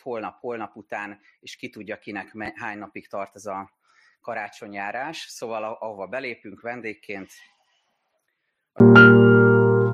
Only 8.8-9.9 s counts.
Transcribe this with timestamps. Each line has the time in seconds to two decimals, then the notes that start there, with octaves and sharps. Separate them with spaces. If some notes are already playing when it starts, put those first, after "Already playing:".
Already playing: A#2 G3 A#3
8.96 F6